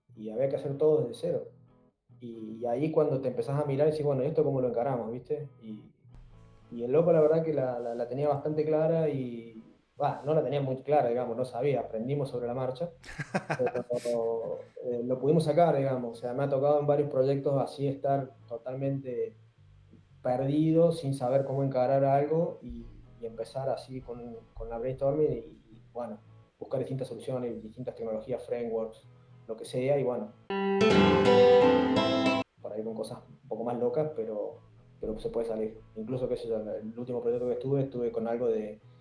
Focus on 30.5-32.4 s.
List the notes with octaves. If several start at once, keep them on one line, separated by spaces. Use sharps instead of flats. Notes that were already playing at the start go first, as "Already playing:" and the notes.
Already playing: G3
A3
E2 D3 F3 G3
G3 B3
E2 D3 F3 A3 C4
C4 E4
E4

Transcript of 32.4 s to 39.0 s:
por ahí con cosas un poco más locas, pero, pero se puede salir. Incluso, yo, el último proyecto que estuve, estuve con algo de,